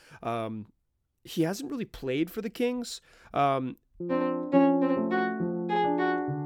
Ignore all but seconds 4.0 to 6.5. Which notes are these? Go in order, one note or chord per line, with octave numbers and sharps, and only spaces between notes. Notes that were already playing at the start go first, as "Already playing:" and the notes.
Already playing: F3
C4 D4
F3 C#4
C4
A3
F#4
F3
G#4
D4
F#4
D3